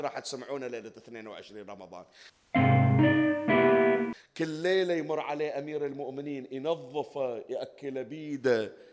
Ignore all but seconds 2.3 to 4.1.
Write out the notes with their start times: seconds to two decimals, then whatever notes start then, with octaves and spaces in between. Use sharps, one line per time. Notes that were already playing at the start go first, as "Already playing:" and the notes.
2.55 C2 G#2 D#3 C4 F5
2.99 D#4 D5
3.48 A#3 B3 E4 G4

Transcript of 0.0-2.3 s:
راح تسمعونه ليلة 22 رمضان.